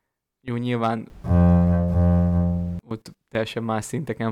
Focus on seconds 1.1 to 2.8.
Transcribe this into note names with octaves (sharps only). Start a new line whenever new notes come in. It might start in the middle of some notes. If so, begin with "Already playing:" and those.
F2
F2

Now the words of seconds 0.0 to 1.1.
Jó, nyilván